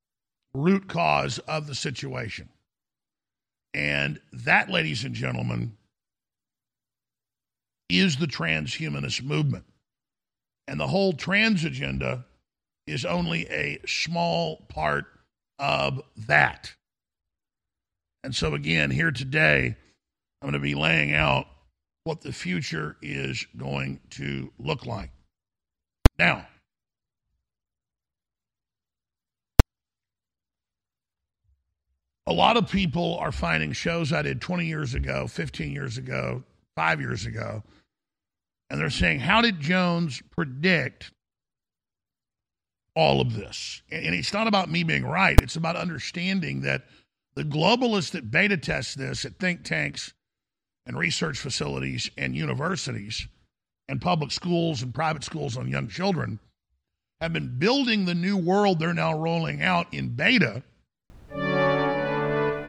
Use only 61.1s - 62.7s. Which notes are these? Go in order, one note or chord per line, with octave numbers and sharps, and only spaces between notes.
D3 F#3 C#4 D5
D3 A3 D4 B4
B4